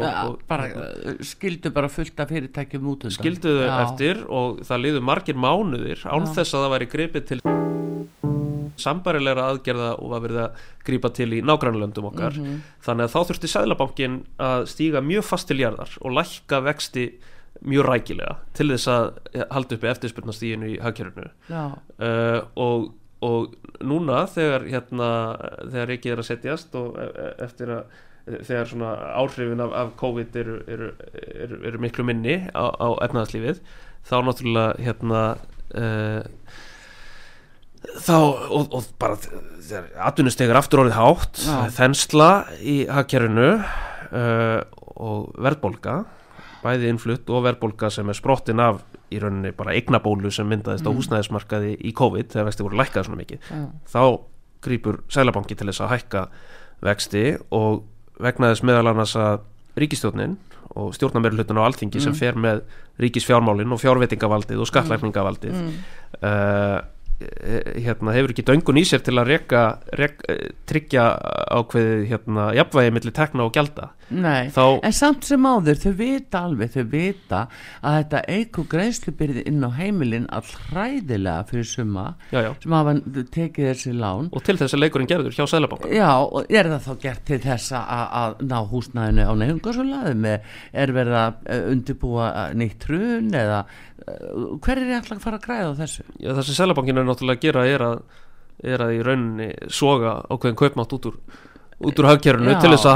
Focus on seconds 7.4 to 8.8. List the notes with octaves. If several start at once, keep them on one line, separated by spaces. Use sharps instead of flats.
E3 D4 G4 G#4
C2 D3